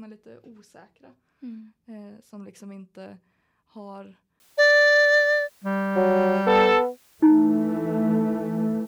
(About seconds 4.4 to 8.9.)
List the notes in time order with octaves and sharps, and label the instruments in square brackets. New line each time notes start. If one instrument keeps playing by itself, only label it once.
[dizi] D5
[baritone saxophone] G3
[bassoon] F#3
[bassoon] B3 [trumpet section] A4
[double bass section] E3 A3 [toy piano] D#4